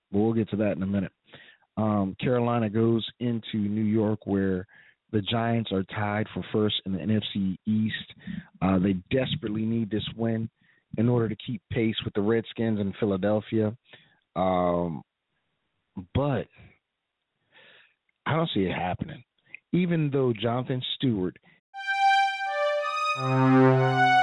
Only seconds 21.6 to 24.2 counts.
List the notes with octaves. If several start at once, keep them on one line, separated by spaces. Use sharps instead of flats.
G5
D5
D#6
C3
F#5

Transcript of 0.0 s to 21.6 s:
But we'll get to that in a minute. Um, Carolina goes into New York where the Giants are tied for first in the NFC East. Uh, they desperately need this win in order to keep pace with the Redskins in Philadelphia. Um, but I don't see it happening. Even though Jonathan Stewart